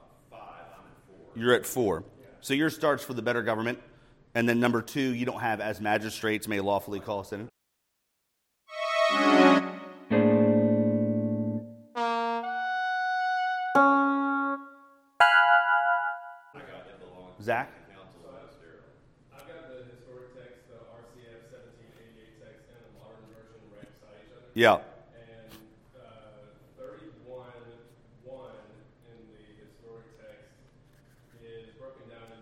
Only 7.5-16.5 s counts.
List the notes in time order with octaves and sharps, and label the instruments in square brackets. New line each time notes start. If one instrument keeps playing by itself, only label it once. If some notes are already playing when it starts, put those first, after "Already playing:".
[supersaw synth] D#5 E5 C#6
F#3 G#3 C#4 D4 F#4 D#5
[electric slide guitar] A2 A3 A#3 D4 G#4 C5
[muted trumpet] A#3
F#5
[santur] C#4
[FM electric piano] F5 G#5 B5 F6 F#6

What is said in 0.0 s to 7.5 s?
five, I'm at four. You're at four. So yours starts for the better government, and then number two, you don't have as magistrates may lawfully call a synod.